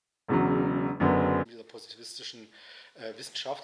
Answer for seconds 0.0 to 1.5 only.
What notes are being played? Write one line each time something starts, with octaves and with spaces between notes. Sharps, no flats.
E1 E2 C#3 F#3
F#1 F#2 D3 F#3 B3